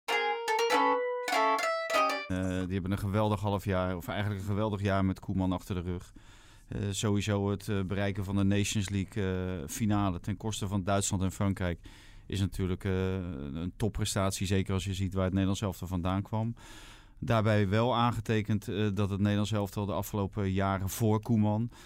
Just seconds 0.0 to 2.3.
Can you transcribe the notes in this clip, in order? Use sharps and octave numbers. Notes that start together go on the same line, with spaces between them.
C4 F4 G#4 A#4
A4
A#4
C#4 E4 A4 B4
F#5
C#4 E4 A4 F5
F5
E5
E5
C#4 E4 G4 D#5
D5